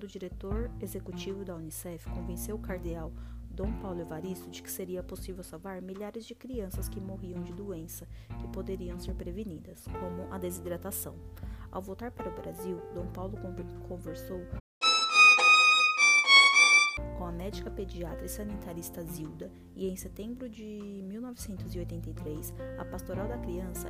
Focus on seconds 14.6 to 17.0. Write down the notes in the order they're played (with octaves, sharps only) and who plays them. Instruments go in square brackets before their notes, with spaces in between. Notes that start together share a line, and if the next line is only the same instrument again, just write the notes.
[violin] E6
D#6
D#6
D6
C#6
D6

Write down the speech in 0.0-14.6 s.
o diretor executivo da Unicef convenceu o cardeal Dom Paulo Evaristo de que seria possível salvar milhares de crianças que morriam de doença que poderiam ser prevenidas, como a desidratação. Ao voltar para o Brasil, Dom Paulo conversou